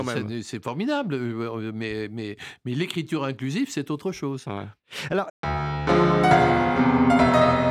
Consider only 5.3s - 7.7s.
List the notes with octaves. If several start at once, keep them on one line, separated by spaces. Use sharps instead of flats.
D2
D3 F3 G#3
F#5
E1 F5
E2 C3
F5
F1 E5
D#5
E5